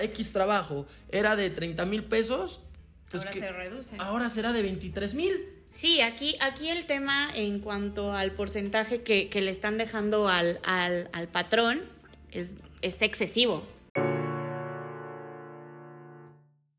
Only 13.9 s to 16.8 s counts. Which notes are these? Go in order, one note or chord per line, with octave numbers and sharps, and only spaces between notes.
A#2 D3 F#4 C#5 C#7